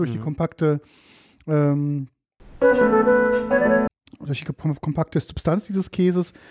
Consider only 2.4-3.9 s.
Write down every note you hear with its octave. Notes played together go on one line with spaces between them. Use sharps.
C#4 B4
B3
A3 B4
A4
B4
B3 C#5
D5
A3
C#5